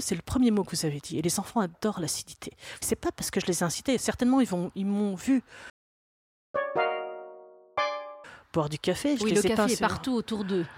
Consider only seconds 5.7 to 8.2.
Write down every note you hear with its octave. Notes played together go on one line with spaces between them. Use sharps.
C#5 D5
F#4 A#4 D#5 F5
D5 G#5 C6 D6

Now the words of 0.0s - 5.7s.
C'est le premier mot que vous avez dit. Et les enfants adorent l'acidité. C'est pas parce que je les ai incités. Certainement, ils vont, ils m'ont vu